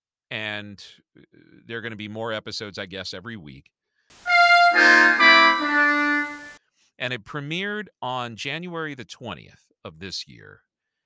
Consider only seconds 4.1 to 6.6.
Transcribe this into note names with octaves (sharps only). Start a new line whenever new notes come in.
F5
A#3 D#4 F4 C5 G#5
A3 C4 E4 B5 D6
D4